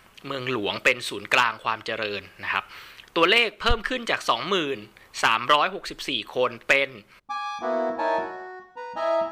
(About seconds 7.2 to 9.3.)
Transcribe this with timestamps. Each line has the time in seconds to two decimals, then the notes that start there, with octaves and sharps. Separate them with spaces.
7.30 G#5 D6
7.62 A#3 B3 E4 F#4
7.98 D#4 E4 A#4 C#5 G#5 A5
8.18 F#4
8.76 B4 A#5
8.96 E4 D#5 E5 G#5 A#5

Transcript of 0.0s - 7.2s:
เมืองหลวงเป็นศูนย์กลางความเจริญนะครับตัวเลขเพิ่มขึ้นจาก 20,364 คนเป็น